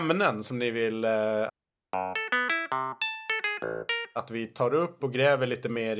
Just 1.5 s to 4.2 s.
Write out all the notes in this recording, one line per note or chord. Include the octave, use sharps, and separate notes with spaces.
F#2
A4
B3
E4
C3
A5
A4
G#4
A1
A#4